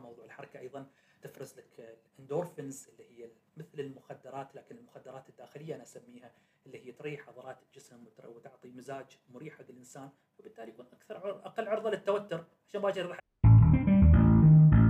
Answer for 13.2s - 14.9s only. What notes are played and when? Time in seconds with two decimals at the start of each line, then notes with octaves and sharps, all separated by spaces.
13.44 A1
13.61 D#1
13.73 C4
13.87 G3
14.01 D#2
14.13 A1
14.43 D#3
14.71 A1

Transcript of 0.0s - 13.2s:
موضوع الحركة أيضا. تفرز لك الاندورفينز اللي هي مثل المخدرات لكن المخدرات الداخلية أنا أسميها اللي هي تريح عضلات الجسم وتعطي مزاج مريح حق الإنسان وبالتالي يكون أكثر عر- أقل عرضة للتوتر. عشان باجي أروح